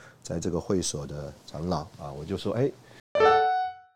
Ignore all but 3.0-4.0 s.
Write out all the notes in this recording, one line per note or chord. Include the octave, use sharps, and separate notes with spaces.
D5
A4
F#5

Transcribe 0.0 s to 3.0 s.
在这个会所的长老啊，我就说，哎，